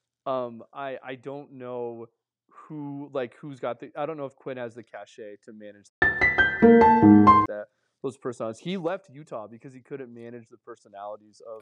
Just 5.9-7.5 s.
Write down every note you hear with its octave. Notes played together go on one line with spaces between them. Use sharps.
A6
B6
G6
A#3
A5
G#2
C6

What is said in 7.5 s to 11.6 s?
that those personalities. He left Utah because he couldn't manage the personalities of.